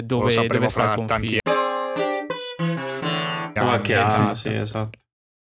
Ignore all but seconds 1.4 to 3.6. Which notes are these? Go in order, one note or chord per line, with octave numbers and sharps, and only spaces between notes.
C4 G#4 D5
D4 G4
B4
E3
C3
E2 A2 D3